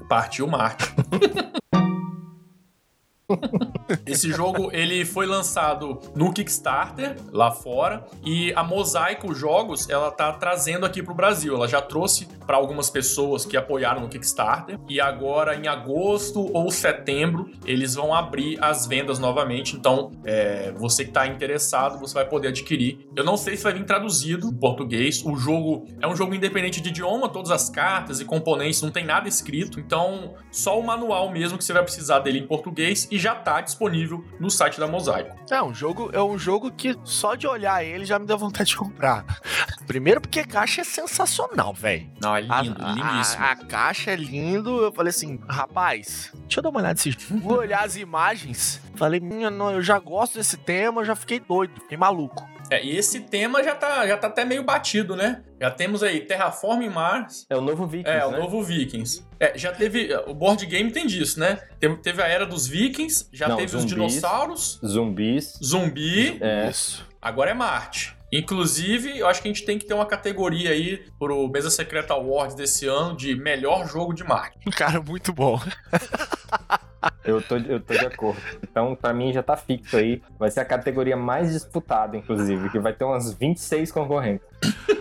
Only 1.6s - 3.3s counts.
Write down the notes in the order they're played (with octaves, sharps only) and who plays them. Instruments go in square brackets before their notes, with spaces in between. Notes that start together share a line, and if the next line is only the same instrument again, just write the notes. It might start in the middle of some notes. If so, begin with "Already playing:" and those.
[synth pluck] E3 F#3 A#5 D6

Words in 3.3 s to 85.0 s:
Esse jogo ele foi lançado no Kickstarter lá fora e a Mosaico Jogos ela tá trazendo aqui pro Brasil. Ela já trouxe para algumas pessoas que apoiaram no Kickstarter e agora em agosto ou setembro eles vão abrir as vendas novamente. Então é, você que tá interessado você vai poder adquirir. Eu não sei se vai vir traduzido em português. O jogo é um jogo independente de idioma, todas as cartas e componentes não tem nada escrito. Então só o manual mesmo que você vai precisar dele em português e já tá disponível no site da Mosaico. É um jogo, é um jogo que só de olhar ele já me deu vontade de comprar. Primeiro porque a caixa é sensacional, velho. Não, é A, lindo, a- lindíssimo. a caixa é lindo. Eu falei assim, rapaz, deixa eu dar uma olhada nesse jogo. Vou olhar as imagens. Falei, minha, não, eu já gosto desse tema, eu já fiquei doido, fiquei maluco. É, e esse tema já tá, já tá até meio batido, né? Já temos aí Terraform Mars. É o novo Vikings, É, o né? novo Vikings. É, já teve. O board game tem disso, né? Teve, teve a era dos Vikings, já Não, teve os zumbis. dinossauros, Zumbis. zumbi, É. Isso. agora é Marte. Inclusive, eu acho que a gente tem que ter uma categoria aí pro Mesa Secreta Awards desse ano de melhor jogo de marketing. Cara, muito bom. Eu tô, eu tô de acordo. Então, pra mim, já tá fixo aí. Vai ser a categoria mais disputada, inclusive, que vai ter umas 26 concorrentes.